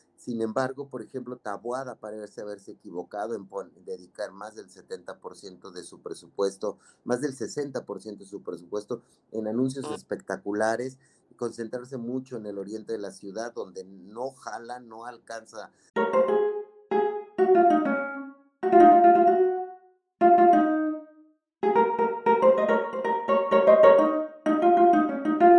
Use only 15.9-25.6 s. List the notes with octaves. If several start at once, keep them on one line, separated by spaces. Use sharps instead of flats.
A#4 C#5
C5
G#4
G#4
F#4
F4
D#4
C#4
F#4
F4
D#4
F4
F4
F4
F#4
F4
F4
D#4
G#4
A#4
A#4
A#4
C5
C5 D#5
A#4 C#5
C5
A#4
A#4 C#5
A#4 C#5
C5 D#5
A#4 C#5
D#4
D#4
F4
F4
D#4
C#4
D#4
F4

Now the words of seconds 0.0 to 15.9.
Sin embargo, por ejemplo, Tabuada parece haberse equivocado en, dedicar más del 70% de su presupuesto, más del 60% de su presupuesto en anuncios espectaculares y concentrarse mucho en el oriente de la ciudad, donde no jala, no alcanza